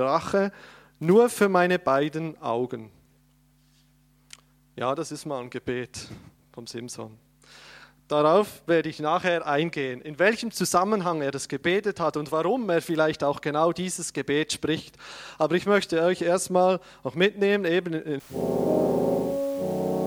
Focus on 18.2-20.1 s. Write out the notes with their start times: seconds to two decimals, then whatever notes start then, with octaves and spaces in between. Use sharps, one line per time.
18.32 E2 C3 F#3 A3
18.63 D#4 D#5
18.95 C#4 C#5
19.57 F#2 D#3 F#3 A3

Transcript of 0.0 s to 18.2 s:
Rache nur für meine beiden Augen. Ja, das ist mal ein Gebet vom Simson. Darauf werde ich nachher eingehen, in welchem Zusammenhang er das gebetet hat und warum er vielleicht auch genau dieses Gebet spricht. Aber ich möchte euch erstmal noch mitnehmen, eben in